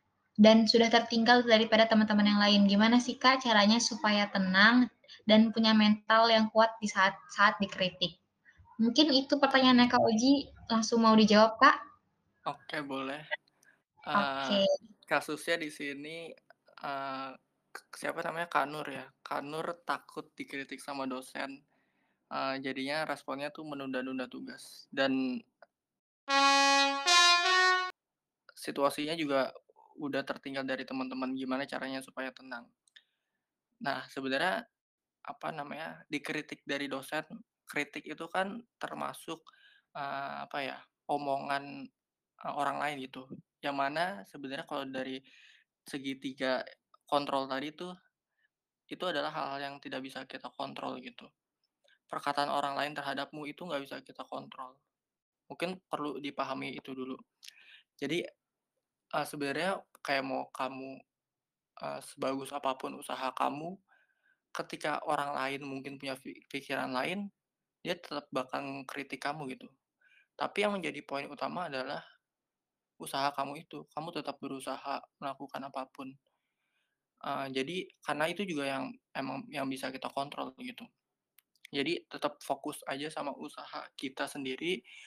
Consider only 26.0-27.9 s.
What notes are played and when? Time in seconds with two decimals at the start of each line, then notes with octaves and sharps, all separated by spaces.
26.30 C#4
27.06 F4
27.44 F#4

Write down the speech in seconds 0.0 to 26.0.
dan sudah tertinggal daripada teman-teman yang lain. Gimana sih Kak caranya supaya tenang dan punya mental yang kuat di saat saat dikritik? Mungkin itu pertanyaannya Kak Oji, langsung mau dijawab Kak? Oke boleh. Uh, Oke. Kasusnya di sini uh, siapa namanya Kanur ya. Kanur takut dikritik sama dosen. Uh, jadinya responnya tuh menunda-nunda tugas dan